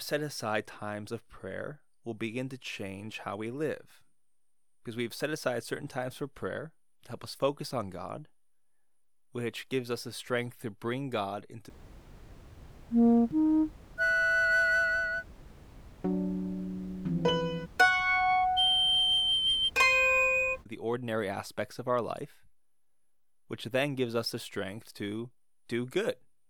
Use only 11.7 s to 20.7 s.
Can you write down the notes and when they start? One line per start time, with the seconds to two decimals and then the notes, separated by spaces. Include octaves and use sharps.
12.92 A#3
13.32 D#4
13.98 E5 F#6
16.04 F#3 D4
17.05 E3 F3 C4
17.25 B4 F#7
17.80 F#5 C#6
18.57 G7
19.76 C5 C6 D#7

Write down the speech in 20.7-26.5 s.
the ordinary aspects of our life, which then gives us the strength to do good,